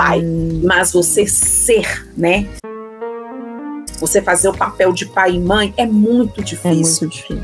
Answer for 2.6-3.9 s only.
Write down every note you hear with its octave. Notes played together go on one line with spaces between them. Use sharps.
A3
A#3
C4
A#3
D4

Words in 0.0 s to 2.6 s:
pai. Mas você ser, né?